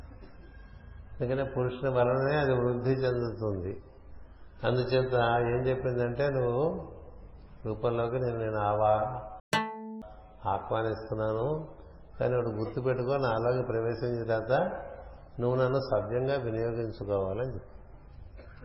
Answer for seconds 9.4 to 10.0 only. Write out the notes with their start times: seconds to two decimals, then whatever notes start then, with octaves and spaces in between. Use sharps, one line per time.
9.53 A3